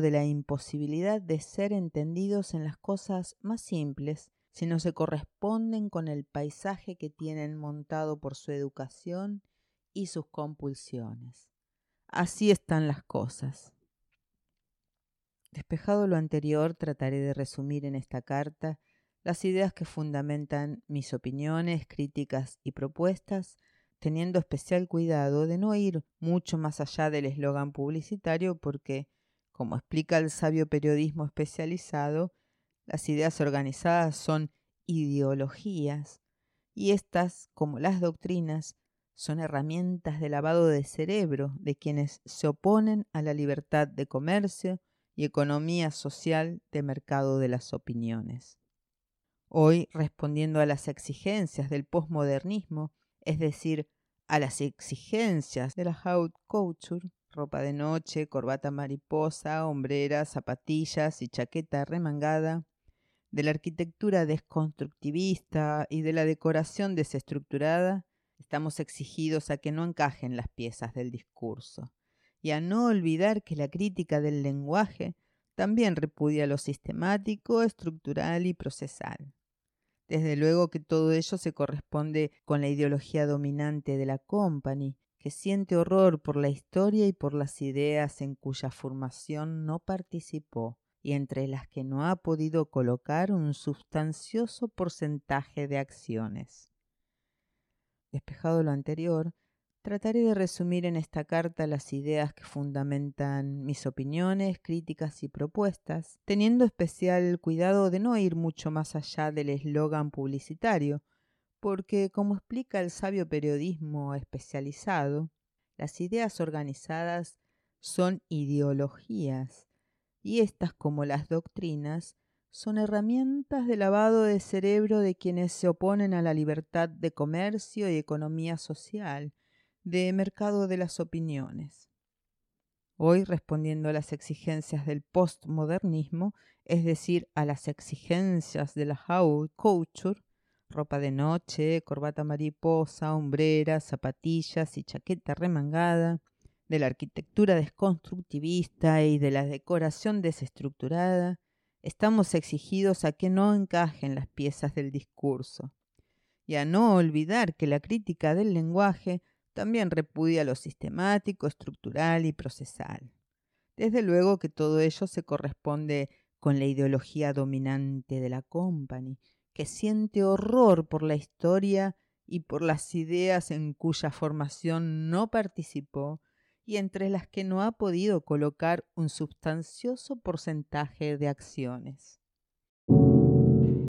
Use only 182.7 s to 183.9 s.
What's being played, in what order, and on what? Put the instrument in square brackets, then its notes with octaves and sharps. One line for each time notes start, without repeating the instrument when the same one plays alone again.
[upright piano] F1 D#2 C#3 F#3 A3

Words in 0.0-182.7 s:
de la imposibilidad de ser entendidos en las cosas más simples si no se corresponden con el paisaje que tienen montado por su educación y sus compulsiones. Así están las cosas. Despejado lo anterior, trataré de resumir en esta carta las ideas que fundamentan mis opiniones, críticas y propuestas teniendo especial cuidado de no ir mucho más allá del eslogan publicitario porque, como explica el sabio periodismo especializado, las ideas organizadas son ideologías y estas, como las doctrinas, son herramientas de lavado de cerebro de quienes se oponen a la libertad de comercio y economía social de mercado de las opiniones. Hoy, respondiendo a las exigencias del posmodernismo, es decir, a las exigencias de la haute couture, ropa de noche, corbata mariposa, hombreras, zapatillas y chaqueta remangada, de la arquitectura desconstructivista y de la decoración desestructurada, estamos exigidos a que no encajen las piezas del discurso y a no olvidar que la crítica del lenguaje también repudia lo sistemático, estructural y procesal. Desde luego que todo ello se corresponde con la ideología dominante de la Company, que siente horror por la historia y por las ideas en cuya formación no participó y entre las que no ha podido colocar un sustancioso porcentaje de acciones. Despejado lo anterior, Trataré de resumir en esta carta las ideas que fundamentan mis opiniones, críticas y propuestas, teniendo especial cuidado de no ir mucho más allá del eslogan publicitario, porque, como explica el sabio periodismo especializado, las ideas organizadas son ideologías, y estas, como las doctrinas, son herramientas de lavado de cerebro de quienes se oponen a la libertad de comercio y economía social, de mercado de las opiniones. Hoy, respondiendo a las exigencias del postmodernismo, es decir, a las exigencias de la haute couture, ropa de noche, corbata mariposa, hombreras, zapatillas y chaqueta remangada, de la arquitectura desconstructivista y de la decoración desestructurada, estamos exigidos a que no encajen las piezas del discurso y a no olvidar que la crítica del lenguaje también repudia lo sistemático, estructural y procesal. Desde luego que todo ello se corresponde con la ideología dominante de la company, que siente horror por la historia y por las ideas en cuya formación no participó y entre las que no ha podido colocar un sustancioso porcentaje de acciones.